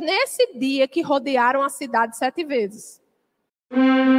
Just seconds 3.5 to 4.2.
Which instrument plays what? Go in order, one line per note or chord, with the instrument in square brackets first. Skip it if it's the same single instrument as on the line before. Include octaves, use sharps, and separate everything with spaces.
[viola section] C4